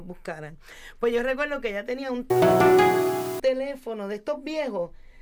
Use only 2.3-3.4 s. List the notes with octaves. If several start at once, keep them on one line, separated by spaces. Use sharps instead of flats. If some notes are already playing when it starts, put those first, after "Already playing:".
Already playing: B2 F#4
F#3 E4
D4 F#4
G#4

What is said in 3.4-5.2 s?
teléfono de estos viejos